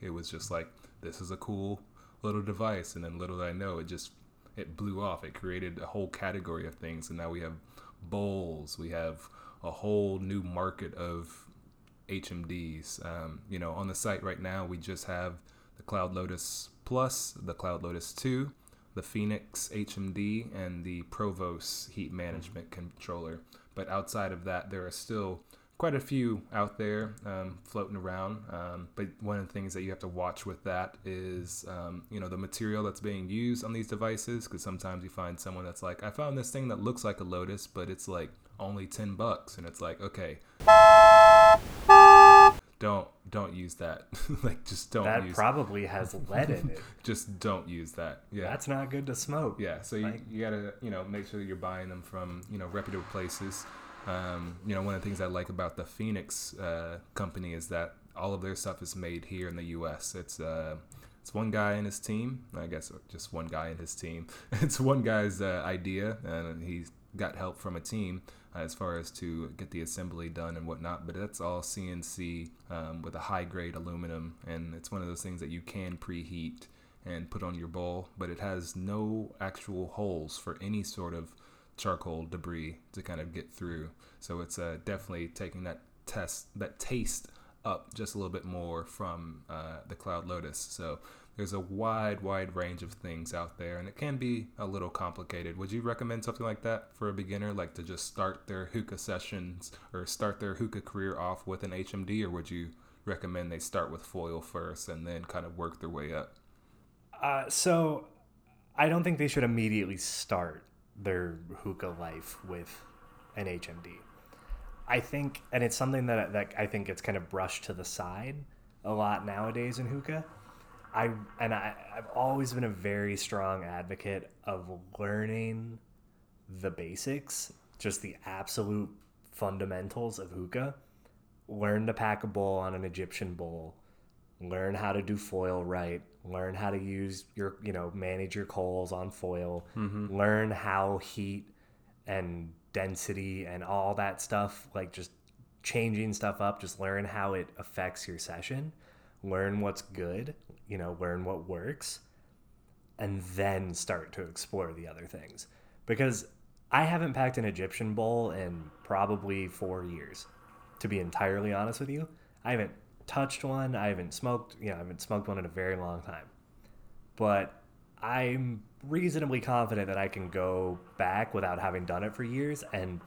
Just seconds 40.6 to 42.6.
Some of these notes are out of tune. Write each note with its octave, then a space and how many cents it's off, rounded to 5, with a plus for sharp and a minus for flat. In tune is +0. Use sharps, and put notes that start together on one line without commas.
E5 +0 A5 -30 C6 +0
G4 +20 A5 -40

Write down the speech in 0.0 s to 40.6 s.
It was just like, "This is a cool little device," and then little did I know, it just it blew off. It created a whole category of things, and now we have bowls. We have a whole new market of HMDs. Um, you know, on the site right now, we just have the Kaloud Lotus Plus, the Kaloud Lotus 2, the Phoenix HMD, and the Provos Heat Management Controller. But outside of that, there are still quite a few out there um, floating around. Um, but one of the things that you have to watch with that is, um, you know, the material that's being used on these devices. Because sometimes you find someone that's like, I found this thing that looks like a Lotus, but it's like only ten bucks, and it's like, okay,